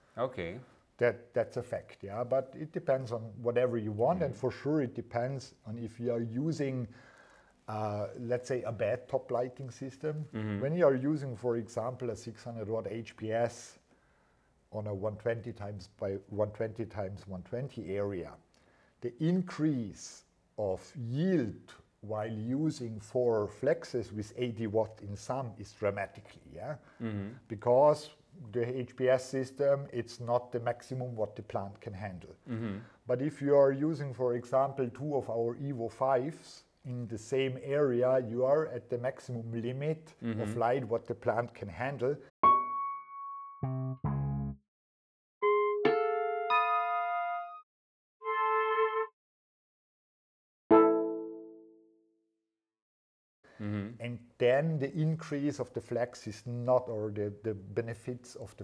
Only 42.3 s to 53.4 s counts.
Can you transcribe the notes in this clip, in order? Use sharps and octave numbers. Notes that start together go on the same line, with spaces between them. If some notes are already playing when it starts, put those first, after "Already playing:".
C#6
C3
C#2 C#3 G#3
G#4 C6
A4 F5
B5 D#6 A6
A4 C6
E4 A4